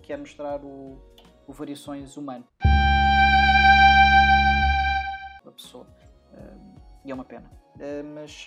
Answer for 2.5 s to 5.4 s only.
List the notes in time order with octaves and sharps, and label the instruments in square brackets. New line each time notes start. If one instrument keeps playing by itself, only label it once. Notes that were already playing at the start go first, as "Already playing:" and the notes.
[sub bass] C#2 [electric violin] G5